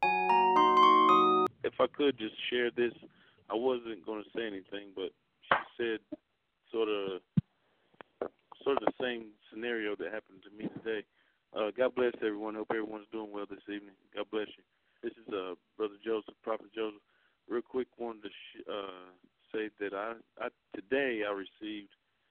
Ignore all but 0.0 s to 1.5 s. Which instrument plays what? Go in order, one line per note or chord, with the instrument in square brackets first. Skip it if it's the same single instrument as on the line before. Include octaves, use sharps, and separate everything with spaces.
[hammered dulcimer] F#3 [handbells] G#5
[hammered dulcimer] A#3 [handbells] A#5
[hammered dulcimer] D#4 [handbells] C6
[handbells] C6
[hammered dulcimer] A#4 [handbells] C#6
[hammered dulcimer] F#3 [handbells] D#6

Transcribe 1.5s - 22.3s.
if I could just share this, I wasn't going to say anything, but she said sort of sort of the same scenario that happened to me today. Uh, God bless everyone. Hope everyone's doing well this evening. God bless you. this is uh brother Joseph, Prophet Joseph. Real quick, wanted to sh- uh, say that I, I today I received